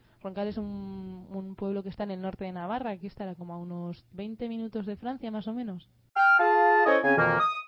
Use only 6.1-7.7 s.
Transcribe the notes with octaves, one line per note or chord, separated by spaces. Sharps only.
G5 F6
F4 G#4 F5 A5
C#4 E4 A4 C5 C#5 D#5
C#3 C4 C#4 G#5
F2 B2 D#3 E3 A#3
D#6